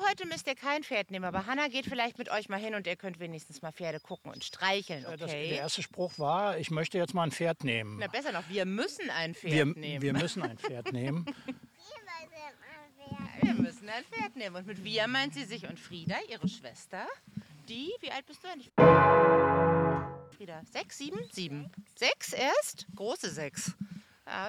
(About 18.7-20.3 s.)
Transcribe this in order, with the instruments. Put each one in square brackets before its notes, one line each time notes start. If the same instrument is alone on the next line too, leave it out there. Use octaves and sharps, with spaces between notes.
[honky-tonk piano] F#2 C#3 E3 B4 C6 D7